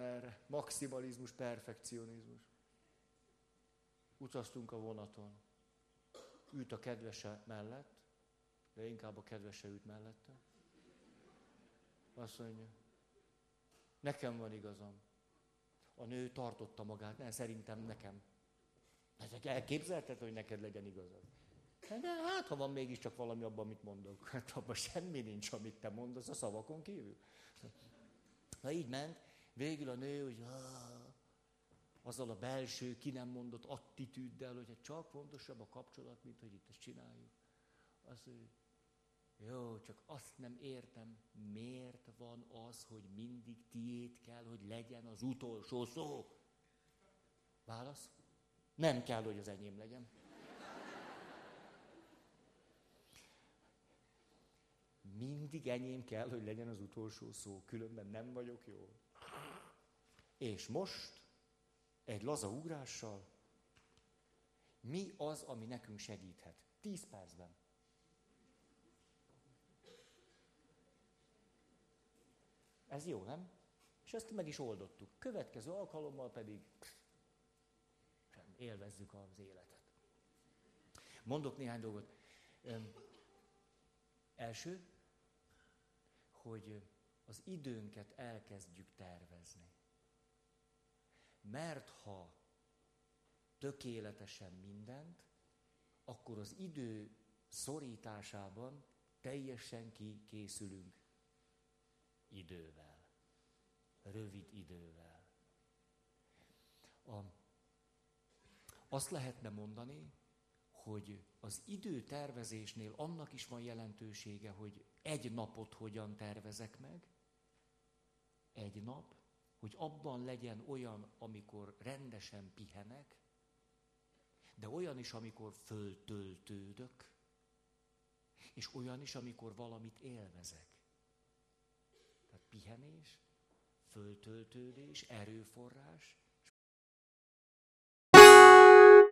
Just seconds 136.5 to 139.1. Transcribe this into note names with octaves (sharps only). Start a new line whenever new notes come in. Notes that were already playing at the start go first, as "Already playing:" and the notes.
F#4 G#4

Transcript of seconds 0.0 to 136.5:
erre. Maximalizmus, perfekcionizmus. Utaztunk a vonaton. Ült a kedvese mellett, de inkább a kedvese ült mellette. Azt mondja, nekem van igazam a nő tartotta magát, nem, szerintem nekem. Hát elképzelted, hogy neked legyen igazad? De hát, ha van mégiscsak valami abban, amit mondok. Hát abban semmi nincs, amit te mondasz a szavakon kívül. Na így ment, végül a nő, hogy azzal a belső, ki nem mondott attitűddel, hogy csak fontosabb a kapcsolat, mint hogy itt ezt csináljuk. Az, jó, csak azt nem értem, miért van az, hogy mindig tiét kell, hogy legyen az utolsó szó. Válasz? Nem kell, hogy az enyém legyen. mindig enyém kell, hogy legyen az utolsó szó, különben nem vagyok jó. És most egy laza ugrással mi az, ami nekünk segíthet? Tíz percben. Ez jó, nem? És ezt meg is oldottuk. Következő alkalommal pedig sem, élvezzük az életet. Mondok néhány dolgot. Első, hogy az időnket elkezdjük tervezni. Mert ha tökéletesen mindent, akkor az idő szorításában teljesen kikészülünk idővel. Rövid idővel. A, azt lehetne mondani, hogy az időtervezésnél annak is van jelentősége, hogy egy napot hogyan tervezek meg, egy nap, hogy abban legyen olyan, amikor rendesen pihenek, de olyan is, amikor föltöltődök, és olyan is, amikor valamit élvezek. Tehát pihenés, föltöltődés, erőforrás, és